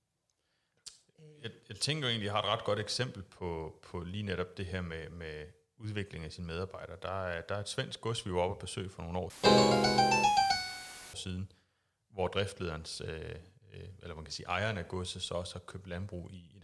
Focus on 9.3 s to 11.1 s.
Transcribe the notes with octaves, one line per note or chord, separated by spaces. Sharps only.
C2 B2 G#3 C5
C#5
F5
F#5
G5
A5
G#5
G5
F#5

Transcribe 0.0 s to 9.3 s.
Jeg, jeg tænker egentlig, at jeg har et ret godt eksempel på, på lige netop det her med, med udvikling af sine medarbejdere. Der er, der er et svensk gods, vi var oppe at besøge for nogle år